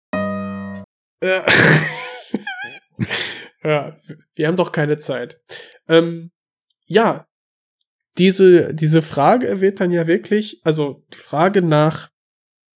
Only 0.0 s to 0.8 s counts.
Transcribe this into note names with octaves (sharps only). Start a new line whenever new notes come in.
G2 D#5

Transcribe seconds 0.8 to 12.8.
Ja. ja, wir haben doch keine Zeit. Ähm, ja, diese, diese Frage wird dann ja wirklich, also die Frage nach